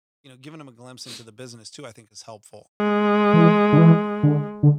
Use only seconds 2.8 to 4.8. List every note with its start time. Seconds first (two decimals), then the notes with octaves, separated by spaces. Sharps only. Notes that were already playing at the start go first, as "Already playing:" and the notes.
Already playing: G#3
3.33 E3
3.73 D3
3.78 E3
4.23 D3
4.63 D3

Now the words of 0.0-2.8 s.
you know, giving them a glimpse into the business too, I think is helpful.